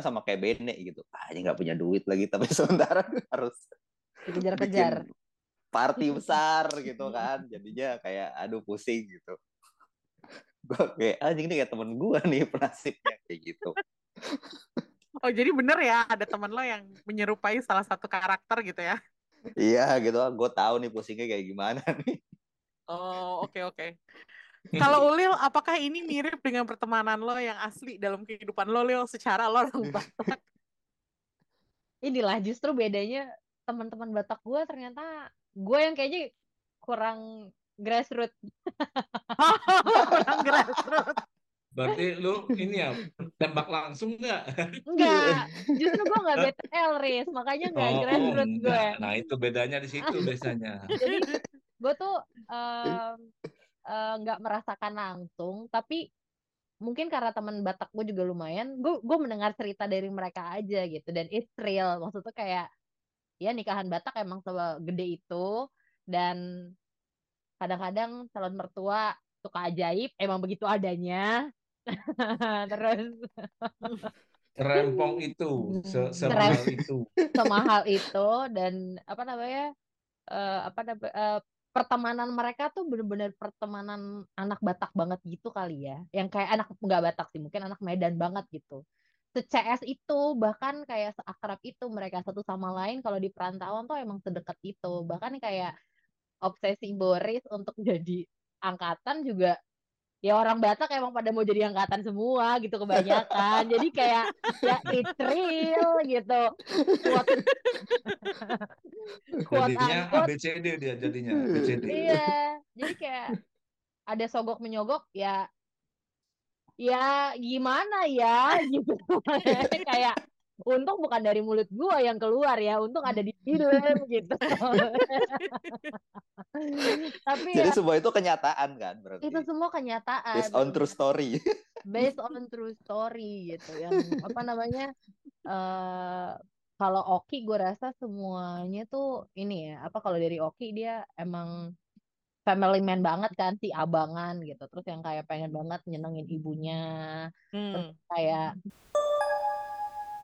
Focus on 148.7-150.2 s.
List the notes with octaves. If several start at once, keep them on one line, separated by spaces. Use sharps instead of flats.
D5
G#5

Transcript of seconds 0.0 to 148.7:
sama kayak Bene gitu. Ah ini nggak punya duit lagi tapi sementara harus Dikejar-kejar. party besar gitu kan. Jadinya kayak aduh pusing gitu. Gue kayak anjing ini kayak temen gue nih penasibnya kayak gitu. Oh, jadi bener ya ada teman lo yang menyerupai salah satu karakter gitu ya? iya gitu. Gue tahu nih pusingnya kayak gimana nih. Oh, oke oke. Kalau Ulil, apakah ini mirip dengan pertemanan lo yang asli dalam kehidupan lo, Lil, secara lo orang Batak? Inilah justru bedanya teman-teman Batak gue ternyata gue yang kayaknya kurang grassroots. Orang grassroots. berarti lu ini ya tembak langsung nggak Enggak, justru gue nggak BTL, Riz. Makanya nggak Oh, grassroots gue. Nah, itu bedanya di situ biasanya. Jadi gue tuh em, eh, nggak merasakan langsung, tapi mungkin karena teman Batak gue juga lumayan, gue gue mendengar cerita dari mereka aja gitu dan it's real. Maksudnya kayak ya nikahan Batak emang segede itu dan kadang-kadang calon mertua suka ajaib, emang begitu adanya. Terus Rempong itu, se semahal itu. semahal itu dan apa namanya eh, apa namanya eh, pertemanan mereka tuh bener-bener pertemanan anak Batak banget gitu kali ya. Yang kayak anak nggak Batak sih mungkin anak Medan banget gitu. se-CS itu bahkan kayak seakrab itu mereka satu sama lain kalau di perantauan tuh emang sedekat itu. Bahkan kayak obsesi Boris untuk jadi angkatan juga ya orang Batak emang pada mau jadi angkatan semua gitu kebanyakan. Jadi kayak ya it's real gitu. Quote Jadinya ABCD dia jadinya, ABCD. iya jadi kayak ada sogok menyogok ya ya gimana ya? Gitu. Kayak untung bukan dari mulut gua yang keluar ya untung ada di film gitu tapi Jadi ya semua itu kenyataan kan itu berarti. semua kenyataan Based on true story. based on true story gitu yang apa namanya eh kalau Oki gue rasa semuanya tuh ini ya apa kalau dari Oki dia emang family man banget kan si abangan gitu terus yang kayak pengen banget nyenengin ibunya terus Hmm. kayak